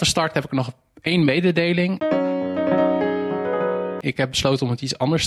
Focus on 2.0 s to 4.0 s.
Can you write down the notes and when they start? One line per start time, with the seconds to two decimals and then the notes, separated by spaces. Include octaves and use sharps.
2.01 D#4
2.11 F#3 C#4
2.41 F#2
2.56 D#4
2.67 F#3 C#4
2.78 D#4
3.01 F#3 G#4
3.31 F#3
3.45 B4
3.53 G#4
3.60 F#3 B4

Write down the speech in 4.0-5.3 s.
Ik heb besloten om het iets anders